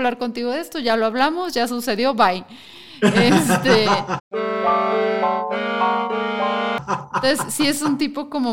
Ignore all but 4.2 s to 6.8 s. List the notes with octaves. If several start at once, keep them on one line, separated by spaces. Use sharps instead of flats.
G3 A3 A4
C#5 F5 A5 D6
A4
C#5 F#5 A5 C6
G#3 A#3 C#5
F#5 A#5 C#6
G#3 A#3 A4
D5 G5 C6